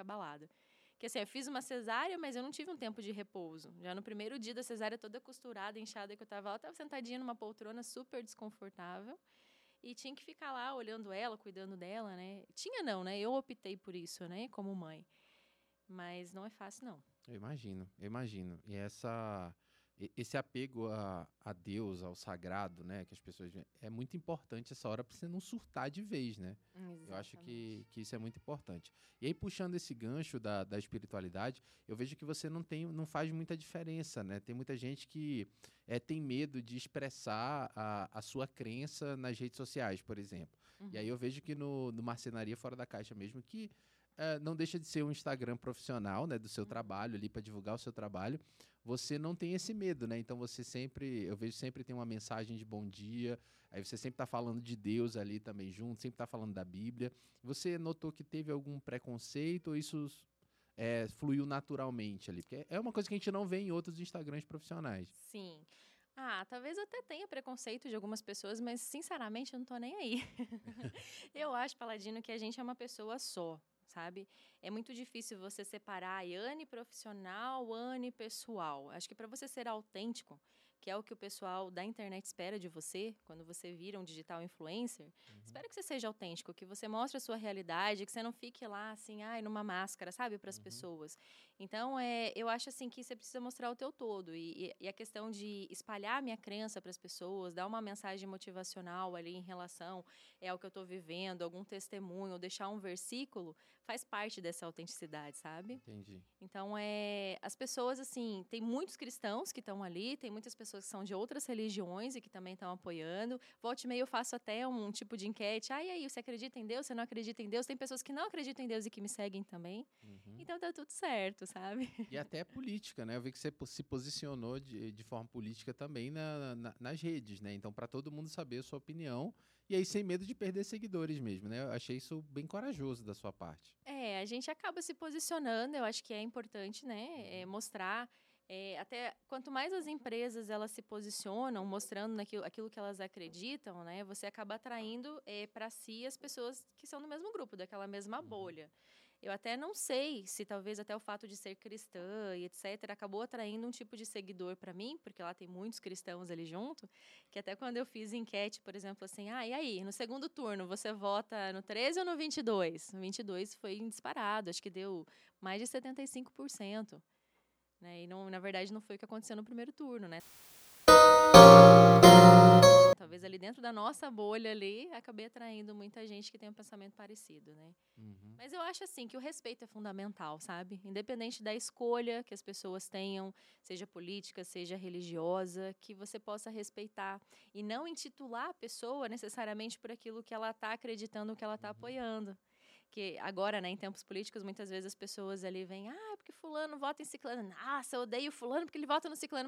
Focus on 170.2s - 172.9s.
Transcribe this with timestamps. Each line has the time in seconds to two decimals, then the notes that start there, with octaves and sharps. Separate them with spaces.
170.88 D#4 B4 A#5
171.34 A#1 C#4 F4 G4 A#4 C#5
172.03 A#1 F#3 F4 A#5 C6
172.63 C#5